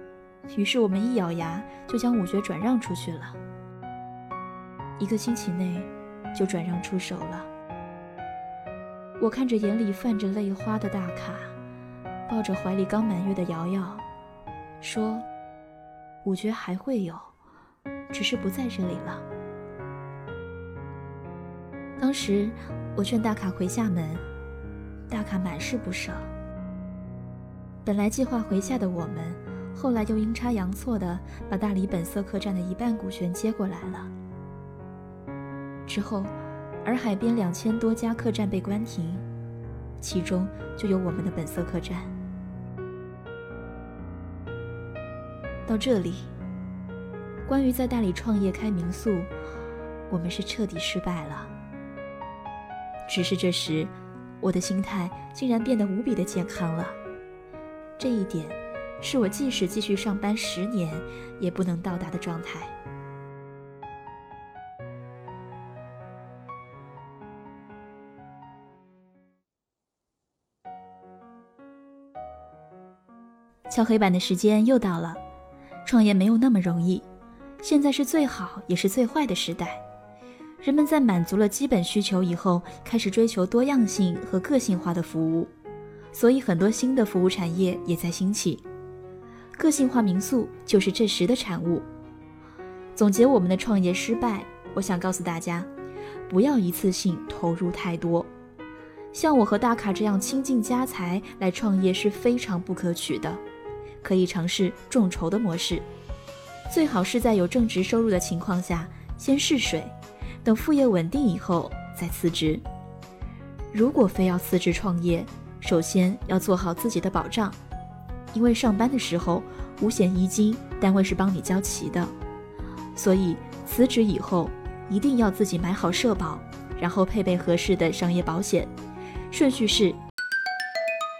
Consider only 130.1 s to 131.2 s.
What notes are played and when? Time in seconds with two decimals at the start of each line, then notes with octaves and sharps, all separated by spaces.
130.18 F#6
130.32 G6
130.46 F#5
130.60 A6
130.75 E5
130.88 D#7
131.01 D#6